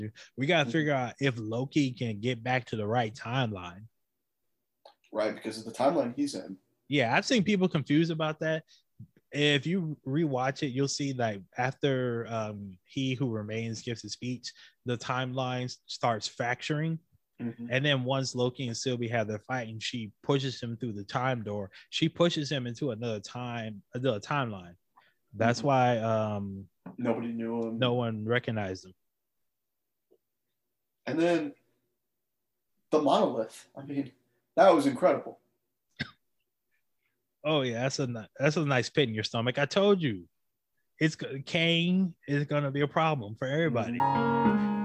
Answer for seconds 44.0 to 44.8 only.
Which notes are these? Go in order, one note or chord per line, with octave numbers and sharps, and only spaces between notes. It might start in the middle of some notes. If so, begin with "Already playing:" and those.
Already playing: C#3 C#4 G#5 A#5
A#3
G#3